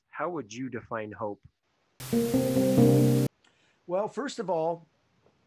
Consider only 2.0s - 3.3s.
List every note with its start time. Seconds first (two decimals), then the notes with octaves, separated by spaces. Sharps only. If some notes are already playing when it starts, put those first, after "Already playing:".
Already playing: C3
2.13 A#3
2.34 C3 C4
2.55 G3 C4
2.77 C3 A#3 D4
2.99 A#3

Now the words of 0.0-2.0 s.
How would you define hope?